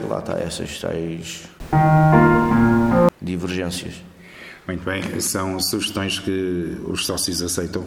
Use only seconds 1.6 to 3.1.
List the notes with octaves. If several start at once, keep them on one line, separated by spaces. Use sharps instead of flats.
D#3
A#3 F4
A#2
F3 C4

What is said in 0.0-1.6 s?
lá está essas tais